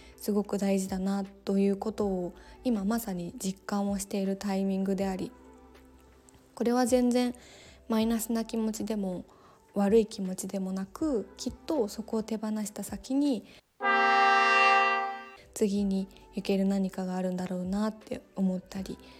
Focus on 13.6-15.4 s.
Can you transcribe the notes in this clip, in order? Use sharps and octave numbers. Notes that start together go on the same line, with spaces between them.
A#3 C4 G4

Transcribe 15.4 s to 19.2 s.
次に行ける何かがあるんだろうなって思ったり